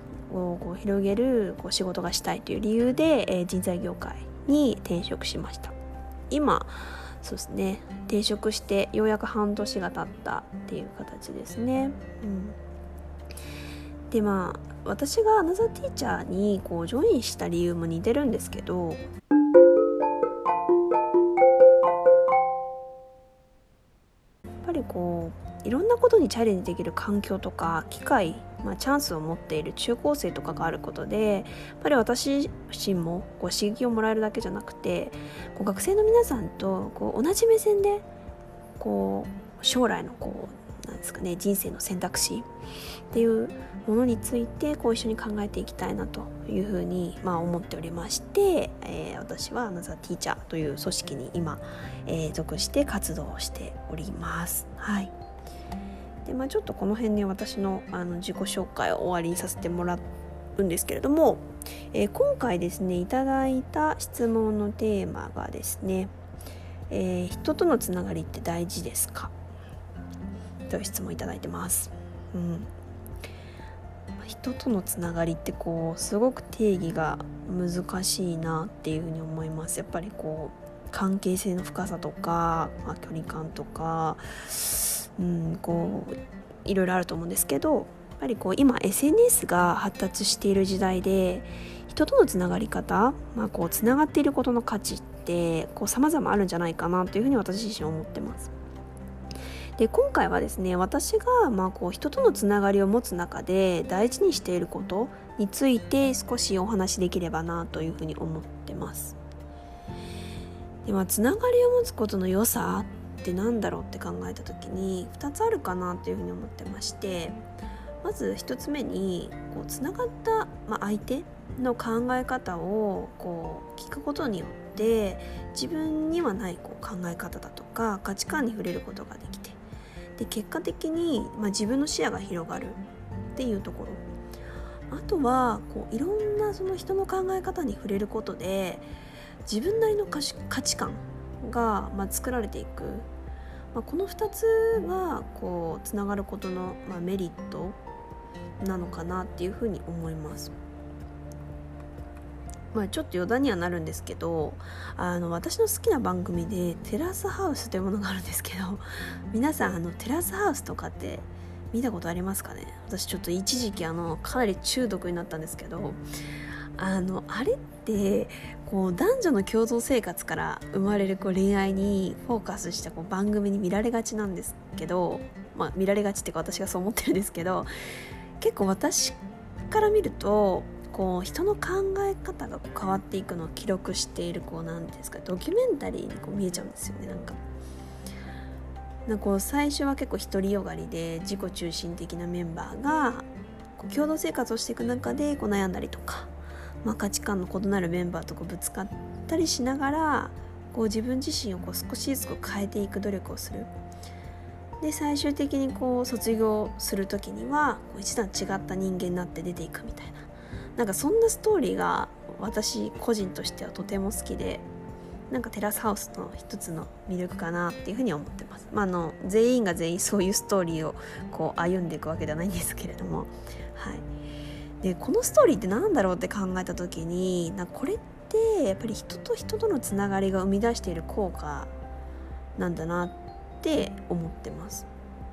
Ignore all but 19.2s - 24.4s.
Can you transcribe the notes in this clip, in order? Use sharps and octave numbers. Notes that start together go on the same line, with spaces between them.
D4
F4 C5
A4
D5 A5
A#4
F5 A5 C6
F4
A#4 D#5 A5
F4
C5 G5
C5
F5 A5 C6
C5
G5 C6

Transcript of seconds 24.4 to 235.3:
ぱりこういろんなことにチャレンジできる環境とか機会まあ、チャンスを持っている中高生とかがあることでやっぱり私自身もこう刺激をもらえるだけじゃなくてこう学生の皆さんとこう同じ目線でこう将来のこうなんですかね人生の選択肢っていうものについてこう一緒に考えていきたいなというふうに、まあ、思っておりまして、えー、私はアナザーティーチャーという組織に今、えー、属して活動をしております。はいで、まあ、ちょっとこの辺に私のあの自己紹介を終わりにさせてもらうんですけれども、えー、今回ですねいただいた質問のテーマがですね、えー、人とのつながりって大事ですか？という質問いただいてます。うん。人とのつながりってこうすごく定義が難しいなっていうふうに思います。やっぱりこう関係性の深さとか、まあ、距離感とかうんこういろいろあると思うんですけどやっ ぱりこう今 SNS が発達している時代で 人とのつながり方、まあ、こうつながっていることの価値ってさまざまあるんじゃないかなというふうに私自身思ってます。で今回はですね私がまあこう人とのつながりを持つ中で大事にしていることについて少しお話しできればなというふうに思ってます。でまあ、つながりを持つことの良さ って何だろうって考えた時に2つあるかなというふうに思ってまして まず1つ目にこうつながった、まあ、相手 の考え方をこう聞くことによって自分にはないこう考え方だとか価値観に触れることができてで結果的に、まあ、自分の視野が広がるっていうところ。あとはこういろんなその人の考え方に触れることで自分なりの価値観が、まあ、作られていく まあ、この2つ がこうつながることの、まあ、メリットなのかなっていうふうに思います。まあ、ちょっと余談にはなるんですけどあの私の好きな番組でテラスハウスというものがあるんですけど皆さんあのテラスハウスとかって見たことありますかね？私ちょっと一時期あのかなり中毒になったんですけどあのあれってこう男女の共同生活から生まれるこう恋愛にフォーカスしたこう番組に見られがちなんですけど、まあ、見られがちっていうか私がそう思ってるんですけど結構私から見るとこう人の考え方がこう変わっていくのを記録しているこうなんですかドキュメンタリーにこう見えちゃうんですよねなんか。なんかこう最初は結構独りよがりで自己中心的なメンバーがこう共同生活をしていく中でこう悩んだりとか、まあ、価値観の異なるメンバーとこうぶつかったりしながらこう自分自身をこう少しずつこう変えていく努力をする。で最終的にこう卒業する時にはこう一段違った人間になって出ていくみたいななんかそんなストーリーが私個人としてはとても好きでなんかテラスハウスの一つの魅力かなっていうふうに思ってます。まあ、あの全員が全員そういうストーリーをこう歩んでいくわけではないんですけれども、はい、でこのストーリーって何だろうって考えた時になこれってやっぱり人と人とのつながりが生み出している効果なんだなって思ってます。